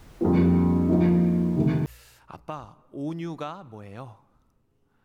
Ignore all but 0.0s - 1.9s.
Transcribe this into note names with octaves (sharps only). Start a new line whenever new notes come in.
F2 D3 G3 A#3 F4
F3 A#3 D#4
C3 D#3 A3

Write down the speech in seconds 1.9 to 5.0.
아빠 온유가 뭐예요?